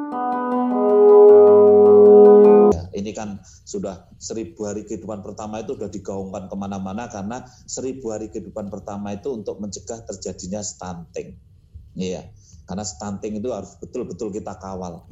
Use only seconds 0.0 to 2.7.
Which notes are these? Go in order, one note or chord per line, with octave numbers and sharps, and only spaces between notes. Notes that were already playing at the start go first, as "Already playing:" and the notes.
Already playing: D4
B3
B3
B3
G#3
G#3
B3
G#2
G#2
G#2
G#2
B3
B3
F3